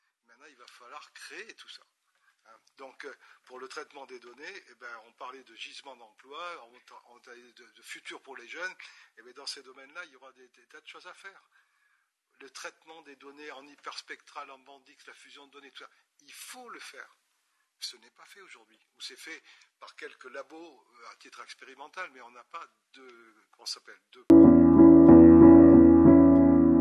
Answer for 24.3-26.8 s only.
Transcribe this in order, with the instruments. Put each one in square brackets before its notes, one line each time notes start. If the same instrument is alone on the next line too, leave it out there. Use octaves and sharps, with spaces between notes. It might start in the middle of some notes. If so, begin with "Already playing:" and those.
Already playing: [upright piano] E2 E3 C#4 E4
E2
E3 C#4 E4
E2
E3 C#4 E4
E2
E3 C#4 E4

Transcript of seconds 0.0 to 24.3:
maintenant il va falloir créer tout ça. Hein. Donc, euh, pour le traitement des données, eh ben, on parlait de gisement d'emploi, on, de, futur pour les jeunes. Eh dans ces domaines-là, il y aura des, tas de choses à faire. Le traitement des données en hyperspectral, en bandix, la fusion de données, tout ça, il faut le faire. Ce n'est pas fait aujourd'hui. Ou c'est fait par quelques labos euh, à titre expérimental, mais on n'a pas de, comment s'appelle, de